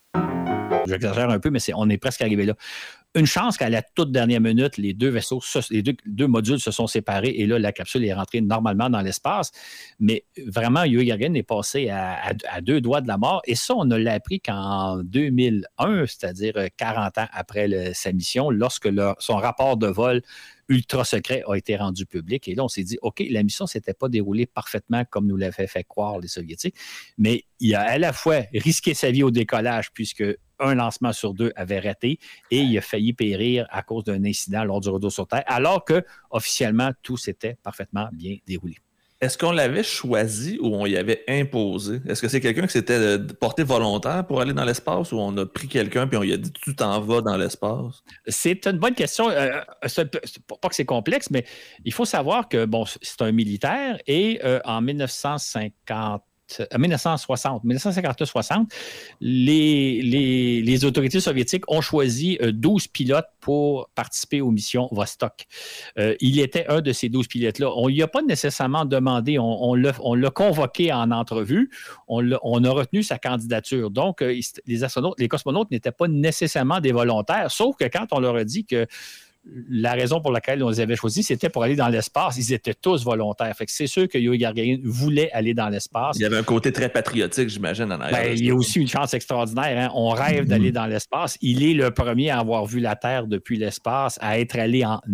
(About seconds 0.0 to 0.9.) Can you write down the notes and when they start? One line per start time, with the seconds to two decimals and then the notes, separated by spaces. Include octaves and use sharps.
0.14 E2 F#3 D#4 A#5 E6
0.28 F2 C3
0.46 G#2 F4 F#5
0.70 F#4 G#4 A4 C5 E5 G5